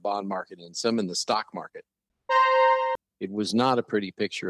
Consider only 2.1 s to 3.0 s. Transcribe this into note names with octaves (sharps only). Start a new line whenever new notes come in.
C5 A#5 C6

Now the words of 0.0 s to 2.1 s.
bond market and some in the stock market.